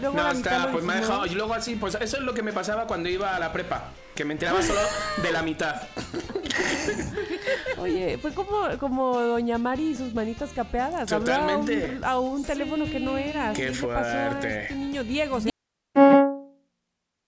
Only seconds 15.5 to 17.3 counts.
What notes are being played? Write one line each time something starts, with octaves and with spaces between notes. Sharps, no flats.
C#4